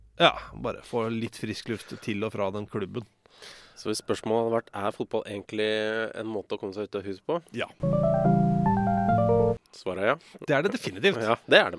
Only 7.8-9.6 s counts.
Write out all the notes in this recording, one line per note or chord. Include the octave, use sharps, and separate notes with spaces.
C#3 E3 G3 C#5
D5
E5
G5
C#3 E3 G3 F5
A2 G3 A5
G5
F5
G5
A2 F3 A3 F5
D5
A#4
A4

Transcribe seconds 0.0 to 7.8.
Ja, bare få litt frisk luft til og fra den klubben. Så hvis spørsmålet hadde vært er fotball egentlig en måte å komme seg ut av huset på, Ja.